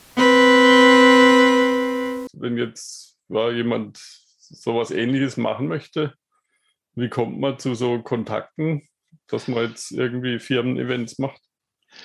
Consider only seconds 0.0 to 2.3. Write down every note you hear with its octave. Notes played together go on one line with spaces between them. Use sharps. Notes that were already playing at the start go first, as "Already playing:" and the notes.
C4 B4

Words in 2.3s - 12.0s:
Wenn jetzt ja, jemand sowas ähnliches machen möchte, wie kommt man zu so Kontakten, dass man jetzt irgendwie Firmen-Events macht?